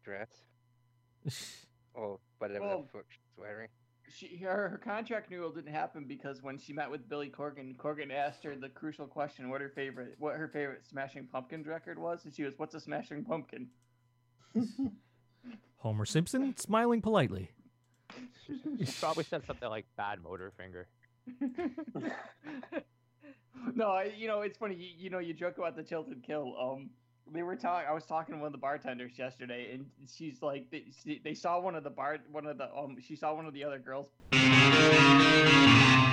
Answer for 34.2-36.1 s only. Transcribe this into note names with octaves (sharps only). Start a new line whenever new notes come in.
C3
C#3
D#3
C#3
D#3
C#3
A#2
C3